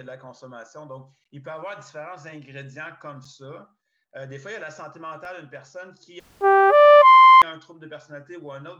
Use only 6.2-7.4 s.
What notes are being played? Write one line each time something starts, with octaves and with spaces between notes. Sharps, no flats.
G4
D5
C6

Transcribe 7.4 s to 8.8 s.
a un trouble de personnalité ou un autre